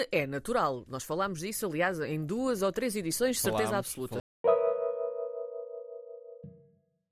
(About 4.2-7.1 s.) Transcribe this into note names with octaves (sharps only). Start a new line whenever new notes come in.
A#4 B4 C#5 E5 D#6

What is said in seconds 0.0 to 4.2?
É, é natural. Nós falámos disso, aliás, em duas ou três edições, de certeza absoluta.